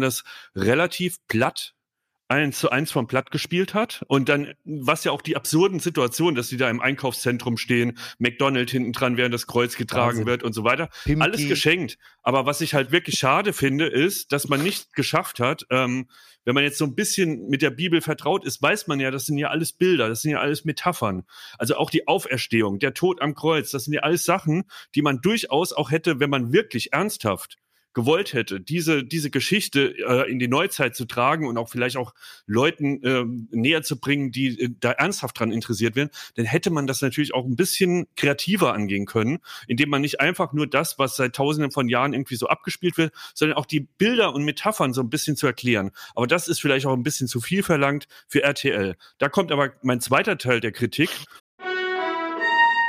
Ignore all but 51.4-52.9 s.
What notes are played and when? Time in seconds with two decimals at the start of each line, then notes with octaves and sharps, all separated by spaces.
51.63 F#4
52.00 E4
52.40 A#5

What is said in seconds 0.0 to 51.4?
das relativ platt eins zu eins vom Platt gespielt hat und dann, was ja auch die absurden Situationen, dass sie da im Einkaufszentrum stehen, McDonald hinten dran, während das Kreuz getragen Wahnsinn. wird und so weiter. Pimki. Alles geschenkt. Aber was ich halt wirklich schade finde, ist, dass man nicht geschafft hat, ähm, wenn man jetzt so ein bisschen mit der Bibel vertraut ist, weiß man ja, das sind ja alles Bilder, das sind ja alles Metaphern. Also auch die Auferstehung, der Tod am Kreuz, das sind ja alles Sachen, die man durchaus auch hätte, wenn man wirklich ernsthaft gewollt hätte, diese, diese Geschichte äh, in die Neuzeit zu tragen und auch vielleicht auch Leuten ähm, näher zu bringen, die äh, da ernsthaft dran interessiert werden, dann hätte man das natürlich auch ein bisschen kreativer angehen können, indem man nicht einfach nur das, was seit tausenden von Jahren irgendwie so abgespielt wird, sondern auch die Bilder und Metaphern so ein bisschen zu erklären. Aber das ist vielleicht auch ein bisschen zu viel verlangt für RTL. Da kommt aber mein zweiter Teil der Kritik.